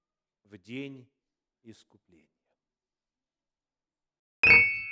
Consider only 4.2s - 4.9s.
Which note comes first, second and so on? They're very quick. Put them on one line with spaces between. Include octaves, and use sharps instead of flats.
D#7 E7 C#7